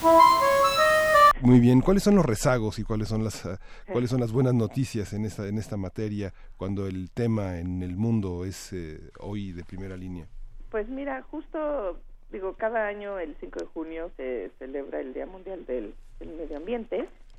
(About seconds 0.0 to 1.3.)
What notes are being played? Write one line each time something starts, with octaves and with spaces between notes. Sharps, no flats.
E4
C6
C#5
E6
D#5
D5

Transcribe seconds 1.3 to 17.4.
Muy bien. ¿Cuáles son los rezagos y cuáles son las uh, cuáles son las buenas noticias en esta en esta materia cuando el tema en el mundo es eh, hoy de primera línea? Pues mira, justo digo, cada año el 5 de junio se celebra el Día Mundial del, Medio Ambiente